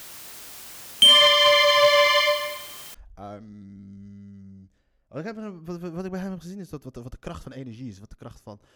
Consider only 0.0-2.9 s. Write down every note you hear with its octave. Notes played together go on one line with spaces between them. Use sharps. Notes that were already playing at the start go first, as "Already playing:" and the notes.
D5 C6 G7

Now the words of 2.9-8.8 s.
Ehm, wat, ik heb, wat, ik bij hem heb gezien is dat wat, wat de kracht van energie is. Wat de kracht van